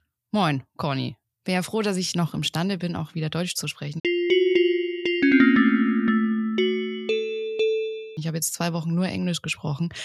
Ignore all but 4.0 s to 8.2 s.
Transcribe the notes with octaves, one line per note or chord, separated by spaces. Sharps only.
F4
F#4
F4
F4
C#4
C4
A#3
A3
A3
F#4
A4
A4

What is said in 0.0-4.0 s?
Moin, Conny. Bin ja froh, dass ich noch imstande bin, auch wieder Deutsch zu sprechen.